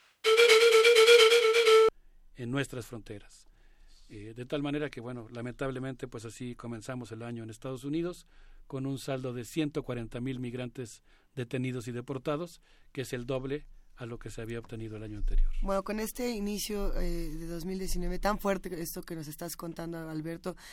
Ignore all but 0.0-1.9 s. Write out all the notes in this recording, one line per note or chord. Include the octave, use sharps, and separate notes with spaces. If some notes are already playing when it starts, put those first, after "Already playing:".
A4
A#4
A4
A#4
A4
A#4
A4
A#4
A4
A#4
A4
A#4
A4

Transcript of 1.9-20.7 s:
en nuestras fronteras. Eh, de tal manera que, bueno, lamentablemente, pues así comenzamos el año en Estados Unidos con un saldo de 140 mil migrantes detenidos y deportados, que es el doble a lo que se había obtenido el año anterior. Bueno, con este inicio eh, de 2019 tan fuerte, esto que nos estás contando, Alberto,